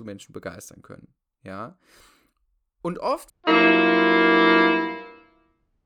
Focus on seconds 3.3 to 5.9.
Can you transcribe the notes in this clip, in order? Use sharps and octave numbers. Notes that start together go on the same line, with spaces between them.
G2 F#3 A#3 E4 F4